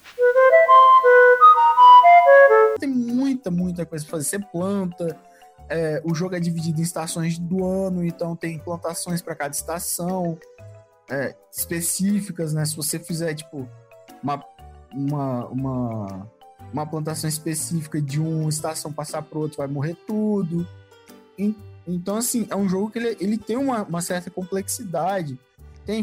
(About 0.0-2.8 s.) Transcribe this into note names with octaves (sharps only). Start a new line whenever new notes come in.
B4
C5
E5
C6
B4
D#6
A#5
B5
F5
C#5
A4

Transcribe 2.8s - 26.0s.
tem muita, muita coisa pra fazer. Você planta. É, o jogo é dividido em estações do ano, então tem plantações para cada estação é, específicas, né? Se você fizer, tipo, uma, uma, uma, uma plantação específica de uma estação passar para outra, vai morrer tudo. Então, assim, é um jogo que ele, ele tem uma, uma certa complexidade. Tem